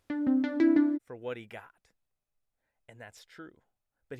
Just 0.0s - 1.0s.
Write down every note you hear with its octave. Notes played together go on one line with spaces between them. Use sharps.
D4
C4
D4
E4
D4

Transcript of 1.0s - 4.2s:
for what he got. And that's true. But